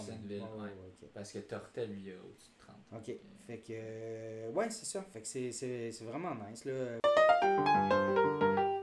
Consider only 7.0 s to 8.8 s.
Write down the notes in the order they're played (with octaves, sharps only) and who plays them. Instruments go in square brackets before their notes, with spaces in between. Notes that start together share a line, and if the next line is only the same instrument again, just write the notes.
[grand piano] D5
D#5
F5
G3 G5
D3
G#5
G2
G2 C5
G3
A#4
D3
G2 A#4
G4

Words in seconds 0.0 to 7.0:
Sandville, ouais, ouais. ok. Parce que Tortel, lui, a au-dessus de 30. Ok. Fait que. euh, ouais, c'est ça. Fait que c'est- vraiment nice. Là.